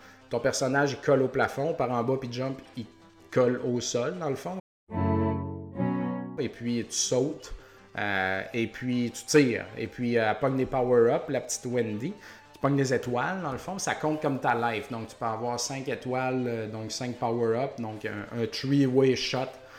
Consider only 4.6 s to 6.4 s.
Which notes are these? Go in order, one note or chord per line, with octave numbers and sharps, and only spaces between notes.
F#2 C#3 F#3 A3 E4
B2 F#3 C#4